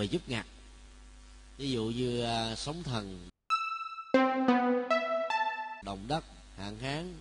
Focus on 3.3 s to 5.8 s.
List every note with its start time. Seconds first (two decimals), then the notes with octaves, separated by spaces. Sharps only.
3.50 E6
4.14 C4
4.48 B3
4.90 E5
5.30 A5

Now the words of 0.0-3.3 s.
giúp ngặt. Ví dụ như à, sóng thần,